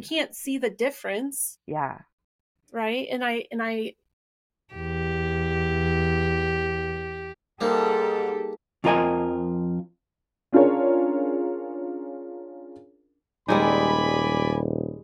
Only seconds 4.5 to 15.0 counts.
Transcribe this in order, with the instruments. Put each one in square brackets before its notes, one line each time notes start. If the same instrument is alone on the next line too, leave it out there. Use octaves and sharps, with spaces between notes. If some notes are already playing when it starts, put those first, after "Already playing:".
[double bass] E2 [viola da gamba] G4
[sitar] G#2 [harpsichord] G3 A#3 [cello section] G4 A4
[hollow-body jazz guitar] F2 F3 F4 A#4 D#5 G#5
[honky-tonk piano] C#4 D4 F4 G#4 A#4 C#5
[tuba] D#1 [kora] G3 G#3 D#4 [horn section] D5 G#5 B5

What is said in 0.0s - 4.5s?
mm. can't see the difference yeah right and i and i